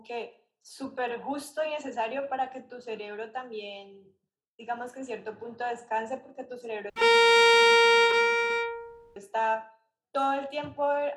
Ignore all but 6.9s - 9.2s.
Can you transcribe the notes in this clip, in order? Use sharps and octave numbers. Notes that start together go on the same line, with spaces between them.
A#4
A#4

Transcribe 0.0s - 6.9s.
que súper justo y necesario para que tu cerebro también, digamos que en cierto punto descanse, porque tu cerebro